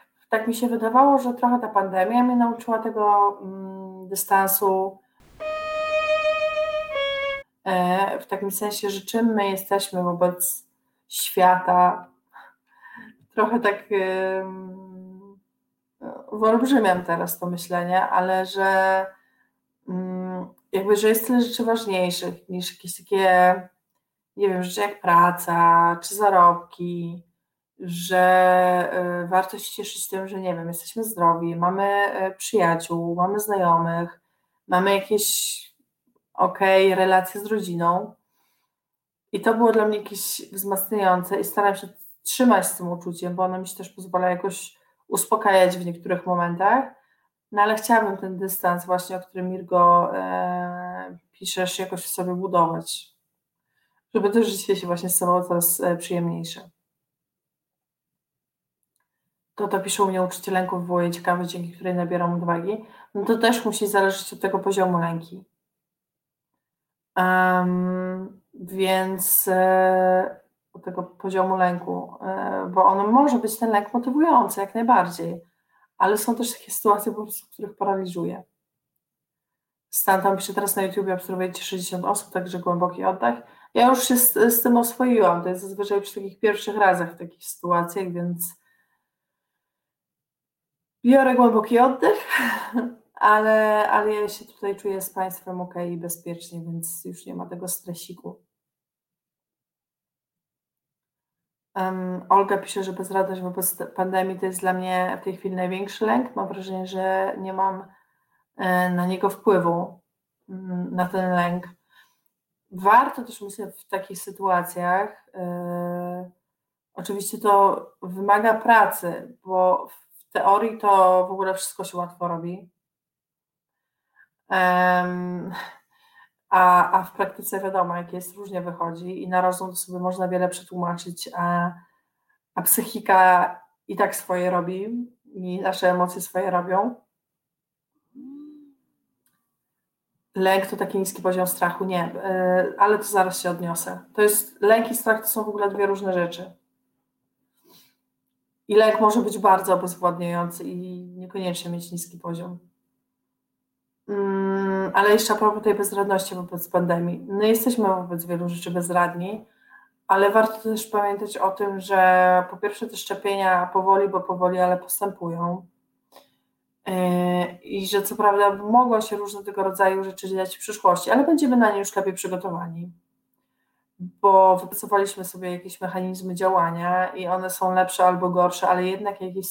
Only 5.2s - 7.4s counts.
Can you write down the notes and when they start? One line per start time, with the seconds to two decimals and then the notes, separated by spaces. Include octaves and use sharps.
5.43 D#5
6.92 C#5